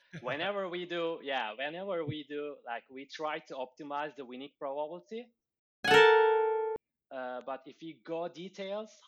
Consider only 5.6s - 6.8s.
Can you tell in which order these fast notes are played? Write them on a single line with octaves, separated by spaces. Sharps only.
G#5 F#5 A4 A#4 A5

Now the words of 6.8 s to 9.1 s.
Uh, but if you go details,